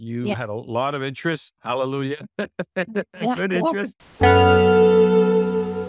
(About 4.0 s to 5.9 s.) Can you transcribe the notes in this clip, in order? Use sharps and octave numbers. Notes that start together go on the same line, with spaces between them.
F#2 B3 A4 F6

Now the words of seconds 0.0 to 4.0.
You Yeah. had a lot of interest. Hallelujah. Good interest.